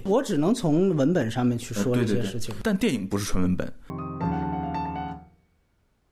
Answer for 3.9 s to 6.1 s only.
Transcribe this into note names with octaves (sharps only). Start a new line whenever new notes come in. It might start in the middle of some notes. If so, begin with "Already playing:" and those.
Already playing: F2 C3 D#3 C6 C#6
D#6
D#2 C#3 F3 A5
F#5
A5
F#5
F5
A5
A5
F#5